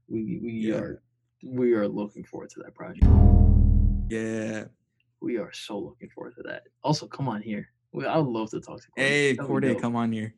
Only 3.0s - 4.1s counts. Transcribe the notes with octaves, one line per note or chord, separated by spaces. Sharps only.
D#1 G#1